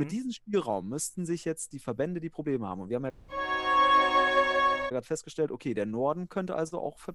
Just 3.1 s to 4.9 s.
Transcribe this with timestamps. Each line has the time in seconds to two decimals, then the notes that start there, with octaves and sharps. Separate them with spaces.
3.32 C4 D#4 F#4 C#5 C#6